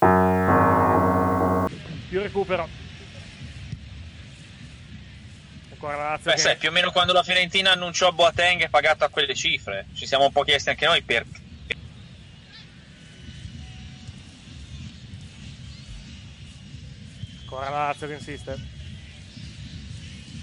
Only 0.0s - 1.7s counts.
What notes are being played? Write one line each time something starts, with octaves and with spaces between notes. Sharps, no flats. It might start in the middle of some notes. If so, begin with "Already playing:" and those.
F#2
G#1
F#2
F#2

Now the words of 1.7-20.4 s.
Più recupero. Ancora la Lazio Beh, che- sai, più o meno quando la Fiorentina annunciò Boateng è pagato a quelle cifre. Ci siamo un po' chiesti anche noi perché. Ancora la Lazio che insiste.